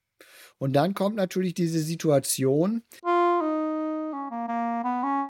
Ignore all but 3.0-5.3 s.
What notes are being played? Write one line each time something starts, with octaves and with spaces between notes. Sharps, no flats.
F4
D#4
C#4
A#3
A#3
B3
C#4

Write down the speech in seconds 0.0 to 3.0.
Und dann kommt natürlich diese Situation.